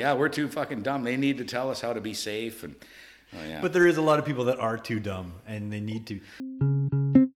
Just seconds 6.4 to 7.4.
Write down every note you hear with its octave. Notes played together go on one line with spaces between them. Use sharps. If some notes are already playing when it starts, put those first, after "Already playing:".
Already playing: C4
C#3
C#3
C4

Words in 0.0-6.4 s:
Yeah we're too fucking dumb. They need to tell us how to be safe and oh, yeah. But there is a lot of people that are too dumb and they need to.